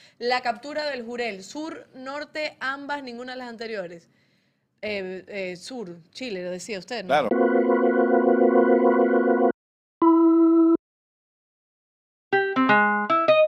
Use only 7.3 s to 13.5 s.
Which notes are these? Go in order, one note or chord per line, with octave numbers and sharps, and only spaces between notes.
A#3 C4 F4 F#4 B4
E4
G4
C4
G#3
E4
D#5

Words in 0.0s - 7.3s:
la captura del jurel? Sur, norte, ambas, ninguna de las anteriores. Eh, eh, sur, Chile, lo decía usted, ¿no?